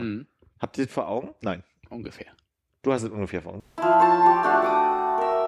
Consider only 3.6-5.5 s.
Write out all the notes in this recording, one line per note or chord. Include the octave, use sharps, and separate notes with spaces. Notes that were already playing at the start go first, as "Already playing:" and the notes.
F3 E4
C5 C#5 A5
F4 G4
A3 D4 F#4 F#5
F#5 D6 D#6
A#4 E5